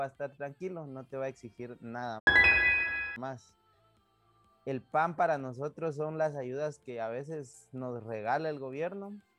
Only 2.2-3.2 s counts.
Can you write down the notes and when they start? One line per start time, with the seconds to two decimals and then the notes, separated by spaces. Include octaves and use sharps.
2.27 G#6
2.36 B6
2.44 D#7